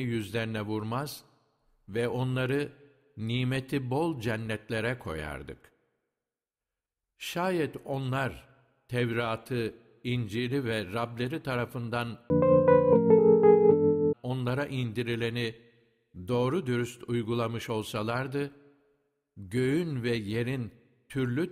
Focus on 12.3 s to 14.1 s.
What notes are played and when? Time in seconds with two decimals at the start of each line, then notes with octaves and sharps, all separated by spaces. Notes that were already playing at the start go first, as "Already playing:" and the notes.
Already playing: F2 D3 F3 A#3 D4 B4
12.42 C5
12.68 B4
12.93 A2 F3 A3 C#4 A#4
13.10 A4
13.18 G#4
13.43 G#4
13.69 G2 E3 G#3 B3 D4 A4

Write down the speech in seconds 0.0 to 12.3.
yüzlerine vurmaz ve onları nimeti bol cennetlere koyardık. Şayet onlar Tevrat'ı, İncil'i ve Rableri tarafından